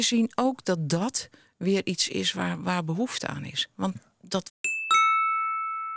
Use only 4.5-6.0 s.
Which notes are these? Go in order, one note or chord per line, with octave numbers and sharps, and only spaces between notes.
E7
E6 C#7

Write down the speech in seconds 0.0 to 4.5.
zien ook dat dat weer iets is waar, waar behoefte aan is. Want dat